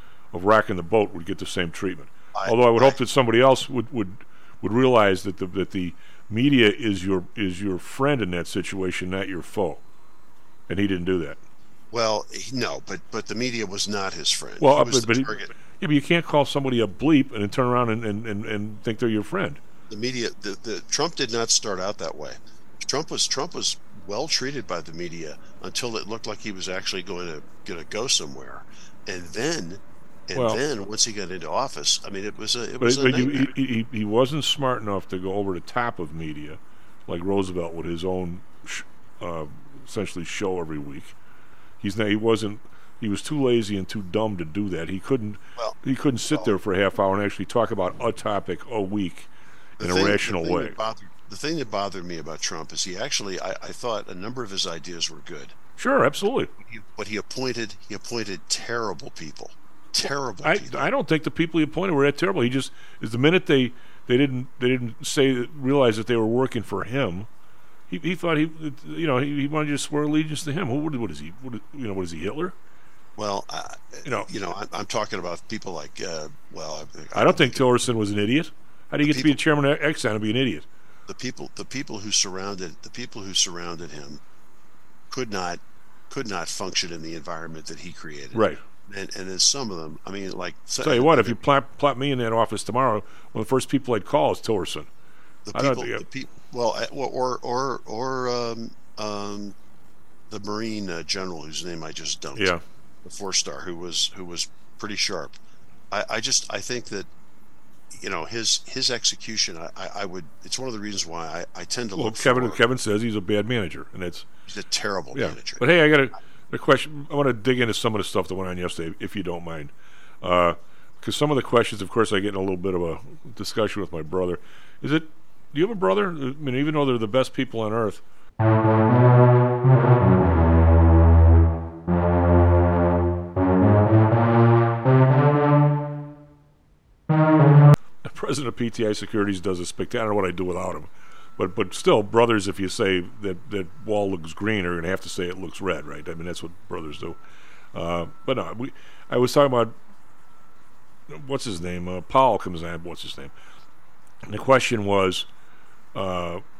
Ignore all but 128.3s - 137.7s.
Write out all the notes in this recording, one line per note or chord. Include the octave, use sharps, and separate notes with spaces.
A2
A2
B2
C3
A#2
B2
F#2
E2
F2
F#2
G#2
A2
A#2
C3
D3
D3
D#3
C#3
D3